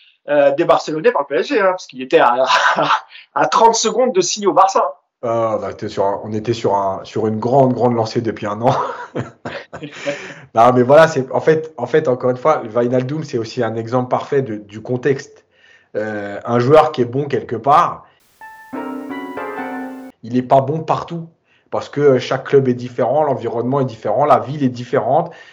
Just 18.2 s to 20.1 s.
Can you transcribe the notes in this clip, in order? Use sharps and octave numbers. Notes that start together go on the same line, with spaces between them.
A5
C4 D4 E4 A4 A#4 A#5
C#4 F#4 B5
G#4 A4 C5 D5 F5 A5
C4 A#4 F#5 G5 A5